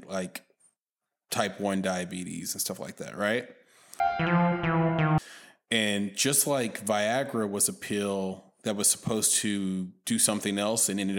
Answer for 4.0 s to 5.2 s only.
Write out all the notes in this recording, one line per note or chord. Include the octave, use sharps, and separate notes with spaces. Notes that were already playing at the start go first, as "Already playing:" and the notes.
Already playing: F5 G5
E3
F3
E3
D#3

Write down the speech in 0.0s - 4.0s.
like type 1 diabetes and stuff like that, right?